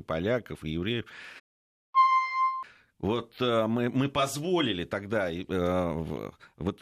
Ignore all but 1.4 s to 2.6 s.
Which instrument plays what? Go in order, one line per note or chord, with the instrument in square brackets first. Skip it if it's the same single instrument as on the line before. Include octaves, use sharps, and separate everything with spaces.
[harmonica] C6